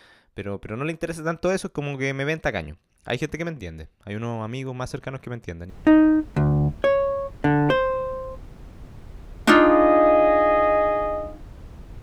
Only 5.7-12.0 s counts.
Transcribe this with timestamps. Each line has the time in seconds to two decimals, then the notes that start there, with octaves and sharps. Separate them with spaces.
5.87 D#4
6.36 D2
6.84 C#5
7.44 D3
7.70 C5
9.47 D4 D#4 F4 G#4 D#5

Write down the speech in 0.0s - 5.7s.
Pero, pero no le interesa tanto eso, es como que me ven tacaño. Hay gente que me entiende, hay unos amigos más cercanos que me entienden